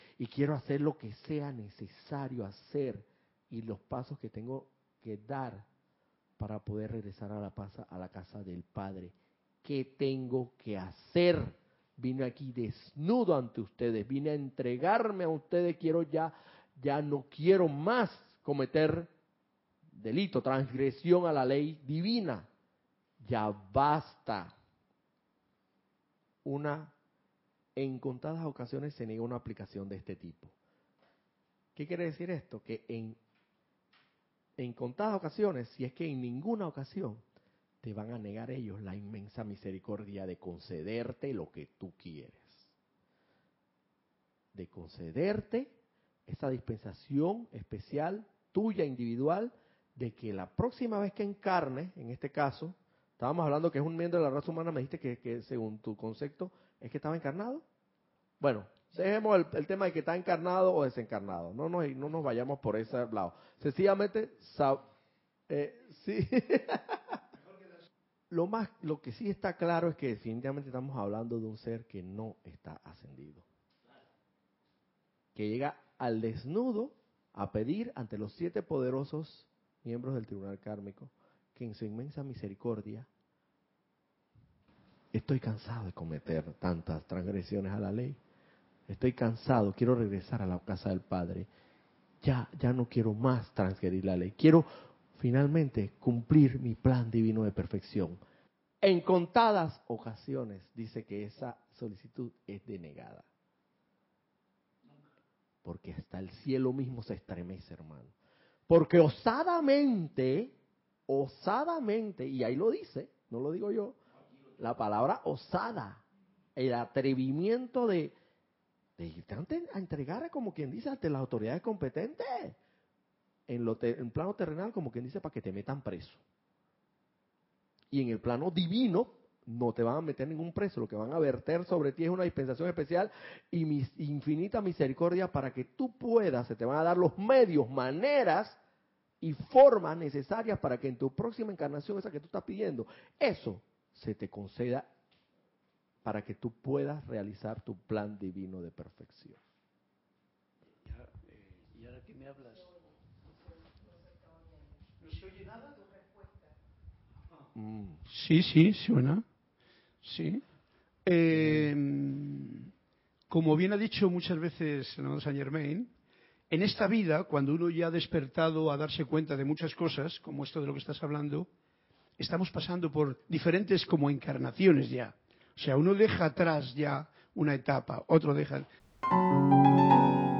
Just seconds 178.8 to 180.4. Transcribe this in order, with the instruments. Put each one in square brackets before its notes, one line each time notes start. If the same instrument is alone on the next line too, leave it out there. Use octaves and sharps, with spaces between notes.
[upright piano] C6
F#3 A5 B5
C#3
C#3 G5
G#5
F#3
A5
B3 G#5 A#5